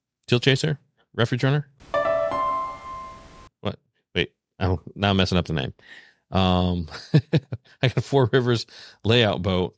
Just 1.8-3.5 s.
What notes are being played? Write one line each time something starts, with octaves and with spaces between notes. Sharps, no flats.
D5
E5
C6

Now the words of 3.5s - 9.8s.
What? Wait, oh, now I'm messing up the name. Um, I got a Four Rivers layout boat.